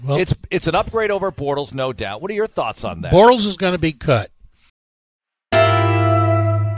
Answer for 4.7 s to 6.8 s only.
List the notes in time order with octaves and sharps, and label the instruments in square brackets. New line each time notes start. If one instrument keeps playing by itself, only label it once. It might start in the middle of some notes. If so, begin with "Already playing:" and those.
[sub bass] G#2 [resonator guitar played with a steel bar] A#3 F4 G4 [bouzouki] E4 [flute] E5